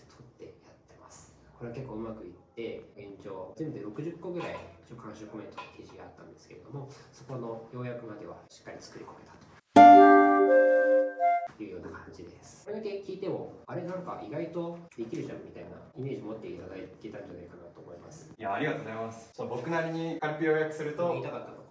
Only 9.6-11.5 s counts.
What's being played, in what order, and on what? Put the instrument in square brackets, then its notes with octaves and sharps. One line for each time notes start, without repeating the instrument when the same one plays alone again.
[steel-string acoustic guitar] D4 F5
[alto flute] G4
C5
F5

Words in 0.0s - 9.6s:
ってやってます。これは結構うまくいって現状全部で60個ぐらい一応監修コメントの記事があったんですけれどもそこの要約まではしっかり作り込めたと。